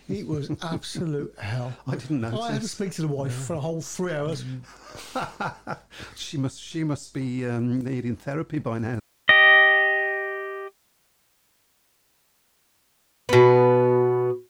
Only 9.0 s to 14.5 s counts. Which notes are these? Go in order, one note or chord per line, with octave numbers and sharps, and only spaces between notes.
G4 D#5
B2 B3